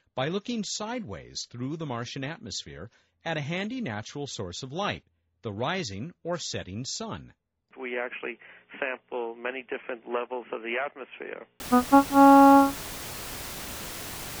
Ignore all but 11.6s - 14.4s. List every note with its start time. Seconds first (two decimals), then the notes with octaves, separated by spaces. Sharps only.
11.72 B3
11.92 C#4
12.12 C#4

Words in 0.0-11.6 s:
by looking sideways through the Martian atmosphere at a handy natural source of light, the rising or setting sun. We actually sample many different levels of the atmosphere.